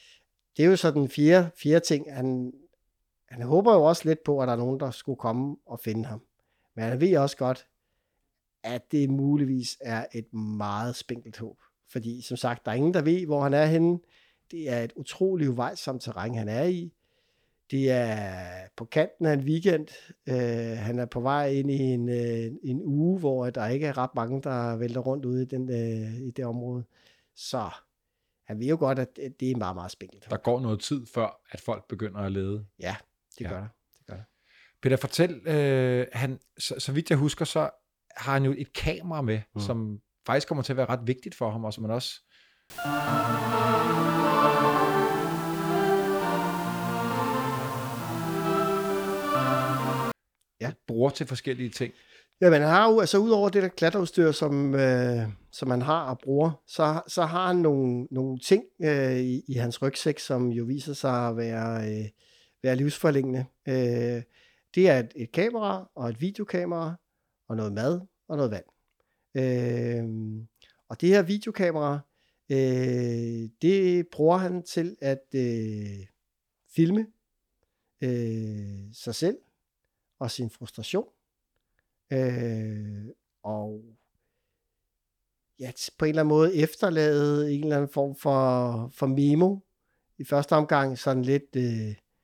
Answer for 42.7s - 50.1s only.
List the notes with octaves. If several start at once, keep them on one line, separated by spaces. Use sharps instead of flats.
F5
D3
F5
A#2 E5
A3
A#3 E5
E3
D4
A3 A#4
C5
D5
D3 E5
D5
D3 C5
G4
A3
E3
E3
G3
F4
G3 G4
D4
F3 A#4
F3
A#2
A#3
C4 A4
C3
A#2
A#2
E3
G3
G3 E5
G3
D4
D4
D5
C3 E5
C3
A#3